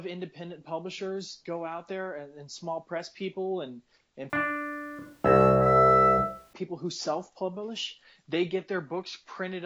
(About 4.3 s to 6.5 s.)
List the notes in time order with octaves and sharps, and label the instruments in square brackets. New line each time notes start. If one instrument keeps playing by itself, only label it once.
[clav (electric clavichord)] D4
[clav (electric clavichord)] C2 [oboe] E6
[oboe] E5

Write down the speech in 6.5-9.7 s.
people who self-publish, they get their books printed